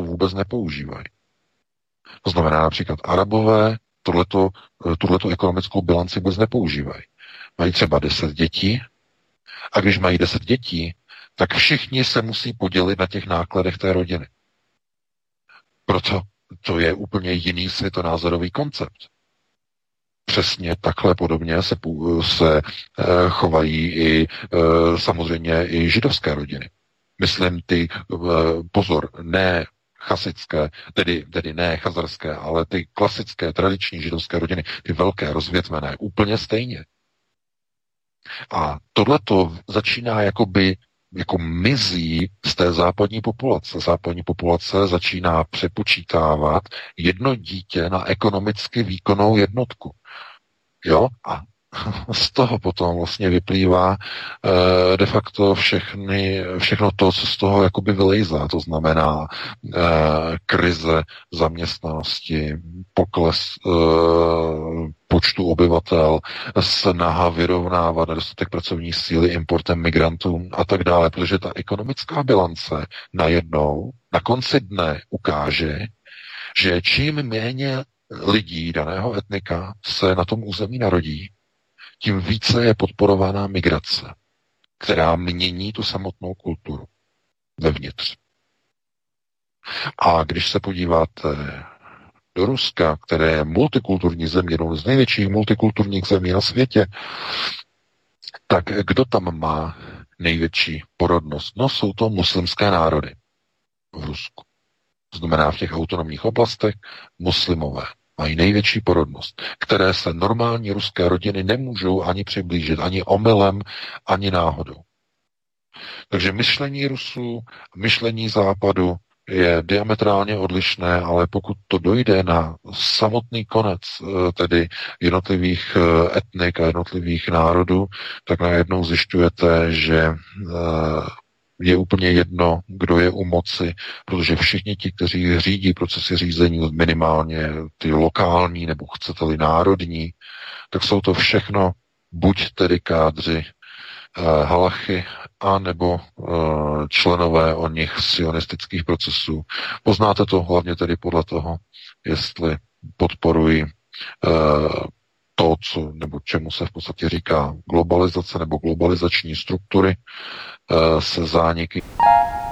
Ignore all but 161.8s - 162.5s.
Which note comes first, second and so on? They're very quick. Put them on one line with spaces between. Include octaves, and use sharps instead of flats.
A#5 G#5 F5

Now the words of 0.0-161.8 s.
vůbec nepoužívají. To znamená například Arabové tohleto, tuhleto ekonomickou bilanci vůbec nepoužívají. Mají třeba 10 dětí a když mají 10 dětí, tak všichni se musí podělit na těch nákladech té rodiny. Proto to je úplně jiný světonázorový koncept. Přesně takhle podobně se, se eh, chovají i eh, samozřejmě i židovské rodiny. Myslím ty, eh, pozor, ne chasické, tedy, tedy ne chazarské, ale ty klasické, tradiční židovské rodiny, ty velké, rozvětvené, úplně stejně. A tohle to začíná jakoby jako mizí z té západní populace. Západní populace začíná přepočítávat jedno dítě na ekonomicky výkonnou jednotku. Jo? A z toho potom vlastně vyplývá e, de facto všechny, všechno to, co z toho jakoby vylejzá. To znamená e, krize zaměstnanosti, pokles e, počtu obyvatel, snaha vyrovnávat nedostatek pracovní síly importem migrantů a tak dále, protože ta ekonomická bilance najednou na konci dne ukáže, že čím méně lidí daného etnika se na tom území narodí, tím více je podporována migrace, která mění tu samotnou kulturu vevnitř. A když se podíváte do Ruska, které je multikulturní země, jednou z největších multikulturních zemí na světě, tak kdo tam má největší porodnost? No, jsou to muslimské národy v Rusku. To znamená v těch autonomních oblastech muslimové mají největší porodnost, které se normální ruské rodiny nemůžou ani přiblížit, ani omylem, ani náhodou. Takže myšlení Rusů, myšlení Západu je diametrálně odlišné, ale pokud to dojde na samotný konec, eh, tedy jednotlivých eh, etnik a jednotlivých národů, tak najednou zjišťujete, že eh, je úplně jedno, kdo je u moci, protože všichni ti, kteří řídí procesy řízení, minimálně ty lokální nebo chcete-li národní, tak jsou to všechno buď tedy kádři uh, halachy, a nebo uh, členové o nich sionistických procesů. Poznáte to hlavně tedy podle toho, jestli podporují uh, to, co, nebo čemu se v podstatě říká globalizace nebo globalizační struktury se zániky